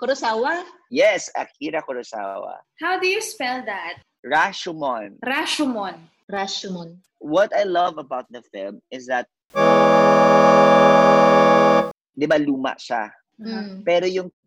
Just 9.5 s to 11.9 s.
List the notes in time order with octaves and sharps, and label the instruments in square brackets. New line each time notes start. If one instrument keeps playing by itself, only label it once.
[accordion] E2 E3 G#3 C#5 D6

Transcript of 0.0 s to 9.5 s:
Kurosawa? Yes, Akira Kurosawa. How do you spell that? Rashomon. Rashomon. Rashomon. What I love about the film is that,